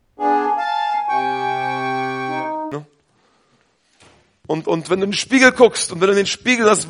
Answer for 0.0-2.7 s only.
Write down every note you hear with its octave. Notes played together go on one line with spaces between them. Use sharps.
B3 D4 G#4 G#5
G#5
F5 A5
C3 G5 C#6
D#4